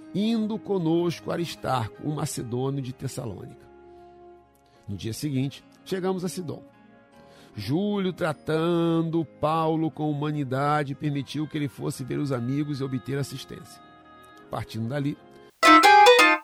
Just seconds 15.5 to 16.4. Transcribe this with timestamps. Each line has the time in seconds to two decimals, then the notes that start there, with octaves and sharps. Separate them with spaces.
15.63 D#4 F4 E5
15.83 G4 G#4 G5 G#5
16.06 B4 A#5
16.19 D#4 F4 F5 A5